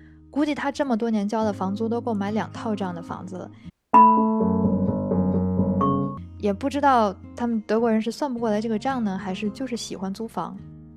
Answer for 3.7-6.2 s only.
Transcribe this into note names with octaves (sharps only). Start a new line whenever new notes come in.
A3 B5
A3
F#2
G1
G1
F#2
F#2
G1
C#3 C#6